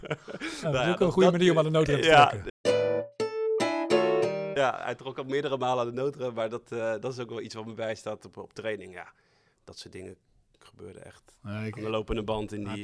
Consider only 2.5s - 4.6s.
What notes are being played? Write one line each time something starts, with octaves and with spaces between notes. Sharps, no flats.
D#2 A2 G#3 B4 D5
A4
D4 E4 D#5 G#5
D#3 A3 F4 F#4 A4 C#5
D#3 G3